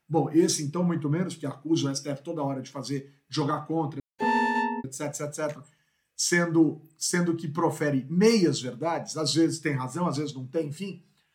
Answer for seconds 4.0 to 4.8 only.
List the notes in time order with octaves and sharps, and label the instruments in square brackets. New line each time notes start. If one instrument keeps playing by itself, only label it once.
[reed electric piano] A#3 B3 G#4 [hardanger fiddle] A5 A#5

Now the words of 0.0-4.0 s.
Bom, esse então muito menos, porque acusa o STF toda hora de fazer, jogar contra,